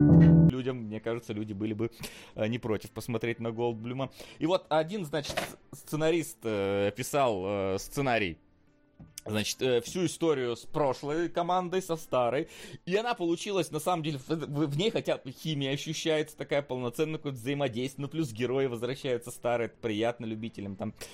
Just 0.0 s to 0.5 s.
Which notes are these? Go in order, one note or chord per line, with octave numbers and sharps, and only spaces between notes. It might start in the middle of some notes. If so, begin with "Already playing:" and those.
Already playing: D2 D4
E2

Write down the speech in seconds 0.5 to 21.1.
людям. Мне кажется, люди были бы э, не против посмотреть на Голдблюма. И вот один, значит, сценарист э, писал э, сценарий Значит, э, всю историю с прошлой командой, со старой. И она получилась, на самом деле, в, в- ней хотя химия ощущается, такая полноценная какое-то взаимодействие. Ну, плюс герои возвращаются старые, это приятно любителям там